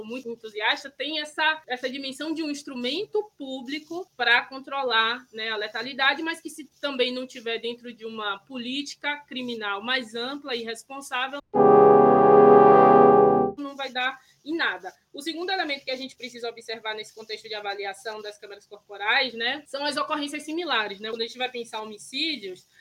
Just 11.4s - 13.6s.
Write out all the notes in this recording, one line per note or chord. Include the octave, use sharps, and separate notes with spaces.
E2 C#3 G#3 B3 G4 G#4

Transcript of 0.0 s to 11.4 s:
muito entusiasta, tem essa, essa dimensão de um instrumento público para controlar, né, a letalidade, mas que se também não tiver dentro de uma política criminal mais ampla e responsável,